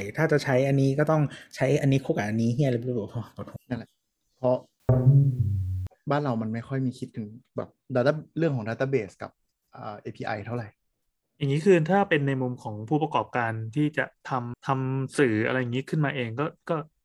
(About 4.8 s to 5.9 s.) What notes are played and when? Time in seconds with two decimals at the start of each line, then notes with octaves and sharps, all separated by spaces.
4.89 B2
5.06 C#3
5.23 B2
5.39 G2
5.56 F#2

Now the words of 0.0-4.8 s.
ถ้าจะใช้อันนี้ก็ต้องใช้อันนี้คู่กับอันนี้เฮียอะไรไม่รู้ปวดหัวเพราะ